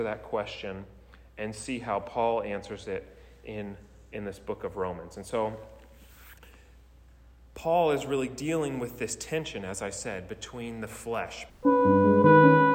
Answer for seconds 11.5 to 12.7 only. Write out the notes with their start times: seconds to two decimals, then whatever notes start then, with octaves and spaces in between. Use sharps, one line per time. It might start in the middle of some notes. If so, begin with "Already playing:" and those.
11.65 C#4 B4
11.85 G2
12.04 G#3
12.24 D#3 B4
12.43 C#4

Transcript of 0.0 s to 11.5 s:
that question and see how Paul answers it in, in this book of Romans. And so Paul is really dealing with this tension, as I said, between the flesh,